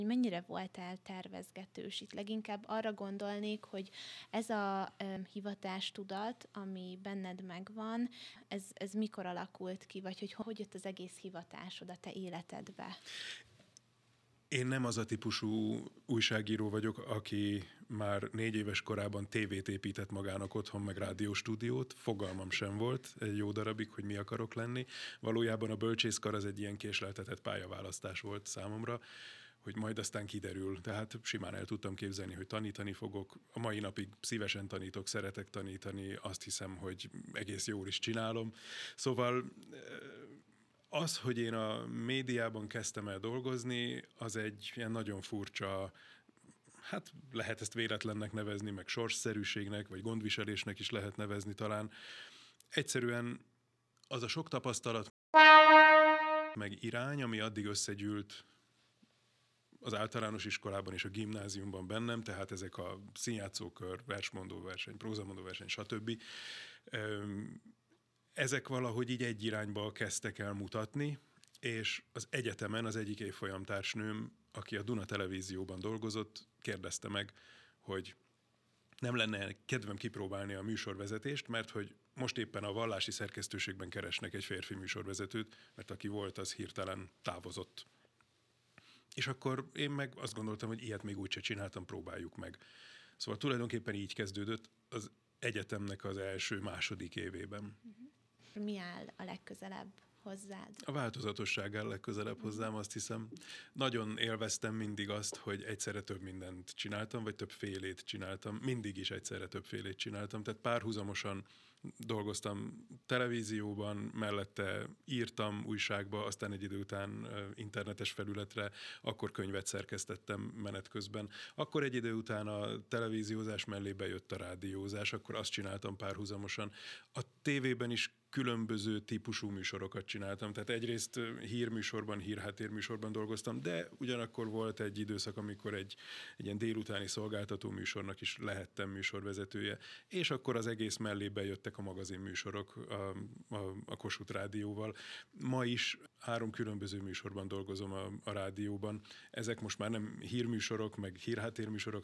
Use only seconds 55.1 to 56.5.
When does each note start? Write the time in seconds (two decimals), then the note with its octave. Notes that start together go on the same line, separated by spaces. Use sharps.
55.34 D#4
55.67 D#4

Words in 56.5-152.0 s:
meg irány, ami addig összegyűlt az általános iskolában és a gimnáziumban bennem, tehát ezek a színjátszókör, versmondó verseny, prózamondó verseny, stb. Ezek valahogy így egy irányba kezdtek el mutatni, és az egyetemen az egyik évfolyam társnőm, aki a Duna televízióban dolgozott, kérdezte meg, hogy nem lenne kedvem kipróbálni a műsorvezetést, mert hogy most éppen a vallási szerkesztőségben keresnek egy férfi műsorvezetőt, mert aki volt, az hirtelen távozott. És akkor én meg azt gondoltam, hogy ilyet még úgyse csináltam, próbáljuk meg. Szóval tulajdonképpen így kezdődött az egyetemnek az első, második évében. Mi áll a legközelebb hozzád? A változatosság áll legközelebb mm. hozzám, azt hiszem. Nagyon élveztem mindig azt, hogy egyszerre több mindent csináltam, vagy több félét csináltam. Mindig is egyszerre több félét csináltam. Tehát párhuzamosan dolgoztam televízióban, mellette írtam újságba, aztán egy idő után internetes felületre, akkor könyvet szerkesztettem menet közben. Akkor egy idő után a televíziózás mellé bejött a rádiózás, akkor azt csináltam párhuzamosan. A tévében is különböző típusú műsorokat csináltam. Tehát egyrészt hírműsorban, hírháttérműsorban dolgoztam, de ugyanakkor volt egy időszak, amikor egy, egy ilyen délutáni szolgáltató műsornak is lehettem műsorvezetője, és akkor az egész mellé bejöttek a magazinműsorok a, a, a Kossuth Rádióval. Ma is három különböző műsorban dolgozom a, a rádióban. Ezek most már nem hírműsorok, meg hírháttérműsorok,